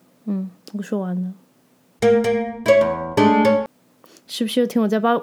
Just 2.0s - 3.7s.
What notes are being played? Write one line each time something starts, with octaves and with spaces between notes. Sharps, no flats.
A#3
A#3
E4 C#5
E2
G#3 A3 D4
C#4